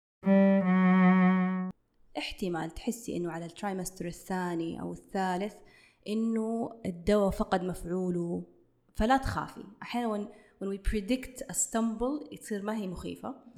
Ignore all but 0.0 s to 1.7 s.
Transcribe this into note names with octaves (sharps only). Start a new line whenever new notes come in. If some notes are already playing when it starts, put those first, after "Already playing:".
G3
F#3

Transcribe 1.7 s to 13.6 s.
احتمال تحسي إنه على ال trimester الثاني أو الثالث إنه الدواء فقد مفعوله فلا تخافي. أحيانا when we predict a stumble تصير ما هي مخيفة.